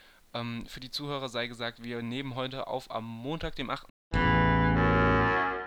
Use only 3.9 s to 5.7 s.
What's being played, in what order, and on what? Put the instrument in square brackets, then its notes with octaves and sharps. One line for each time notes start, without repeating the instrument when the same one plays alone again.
[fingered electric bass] A1 E2 [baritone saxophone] E3
[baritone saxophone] F#2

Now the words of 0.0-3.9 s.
Ähm, für die Zuhörer sei gesagt, wir nehmen heute auf am Montag, dem 8.